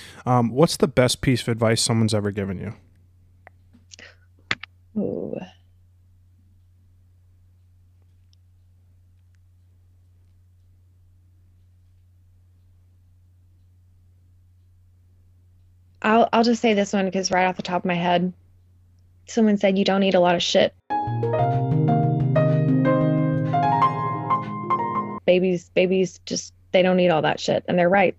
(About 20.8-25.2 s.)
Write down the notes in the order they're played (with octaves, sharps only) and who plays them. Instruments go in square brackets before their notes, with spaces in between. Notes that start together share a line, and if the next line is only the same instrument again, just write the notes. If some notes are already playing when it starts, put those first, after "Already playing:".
[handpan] D#4 [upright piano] G#5
[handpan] A#2
A#4
[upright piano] D#5
[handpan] C3 [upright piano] F5
[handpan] C3
D#3
[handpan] A#3 [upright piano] F5
[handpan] C3
C3
[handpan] D#3 [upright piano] D#5
[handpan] D#3
C4
[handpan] D#4 [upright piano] C5
[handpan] D#3
D#3
A#2
[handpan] D#4 [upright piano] F5
[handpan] F3 [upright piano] G#5
[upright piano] A#5
[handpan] C4 [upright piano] C6
[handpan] A#2
D#4
[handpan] G#3 [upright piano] C6
[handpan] G#3
F4
[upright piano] C6
[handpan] A#4 [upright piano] A#5
[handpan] G#3 [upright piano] C6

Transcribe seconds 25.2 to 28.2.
Babies, babies just they don't eat all that shit, and they're right.